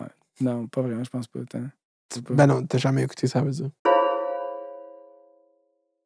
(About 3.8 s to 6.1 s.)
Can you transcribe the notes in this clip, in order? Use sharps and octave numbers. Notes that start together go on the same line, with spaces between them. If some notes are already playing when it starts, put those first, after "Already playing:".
E4 G#4 C5 C#5 F5 B5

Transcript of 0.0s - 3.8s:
Non, pas vraiment, je pense pas autant. Ben non, t'as jamais écouté ça, veut dire.